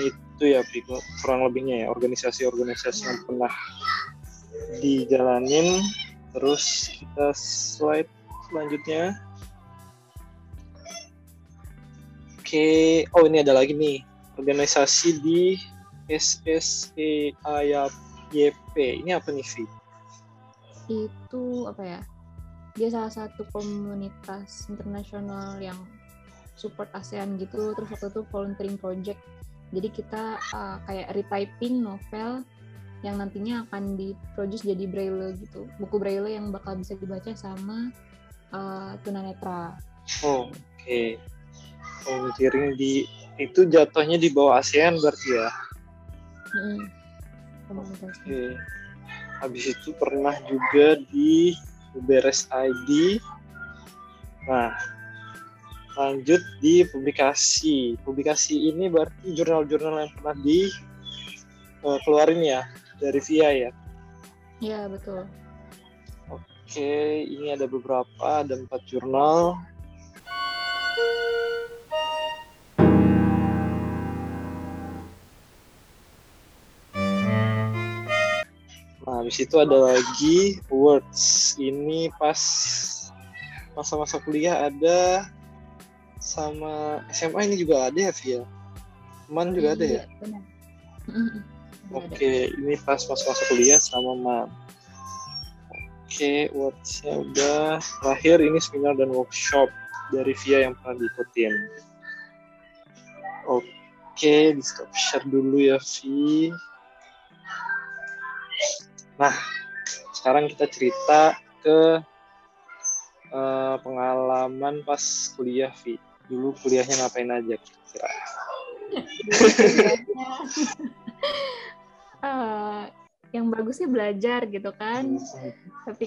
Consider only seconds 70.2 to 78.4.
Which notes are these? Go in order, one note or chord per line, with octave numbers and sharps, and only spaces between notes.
F5 C#6 F#6
A#4
D#5 A#5 F7
F2 A#2 D#3 E3 G3
G2 D5
A2
F4
D#5 F5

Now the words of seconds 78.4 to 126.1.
Nah, habis itu ada lagi awards. Ini pas masa-masa kuliah ada sama SMA ini juga ada ya Via? Man juga ada ya? Iya, benar. Oke, ini pas masa-masa kuliah sama Man. Oke, wordsnya udah. Terakhir ini seminar dan workshop dari Via yang pernah diikutin. Oke, di stop share dulu ya Vi. Nah, sekarang kita cerita ke uh, pengalaman pas kuliah Vi. Dulu kuliahnya ngapain aja kira-kira? uh, yang bagus sih belajar gitu kan. Tapi